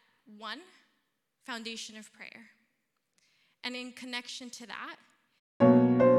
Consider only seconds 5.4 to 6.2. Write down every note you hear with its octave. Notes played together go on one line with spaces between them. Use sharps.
B2 F#3 A#3 C#5
C5